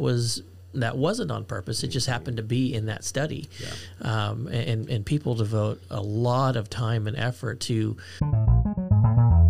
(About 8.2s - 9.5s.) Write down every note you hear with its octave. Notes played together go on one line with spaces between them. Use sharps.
D3
A2
A#1
G#3
F#3
G#2
A2
A#2
E2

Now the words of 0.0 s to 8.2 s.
was that wasn't on purpose. It just happened to be in that study, um, and and people devote a lot of time and effort to